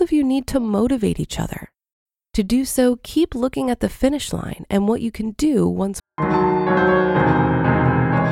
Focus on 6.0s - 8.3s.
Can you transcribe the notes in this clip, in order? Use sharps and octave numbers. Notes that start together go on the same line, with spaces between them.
D#2 D#3 F#3 C6
A5
D#2 D#3 F#3 C#5
C5
C#5
E1 E2 C3 D#3 G#3 C5
E1 E2 C3 D#3 G#3
E3 G#3 C#5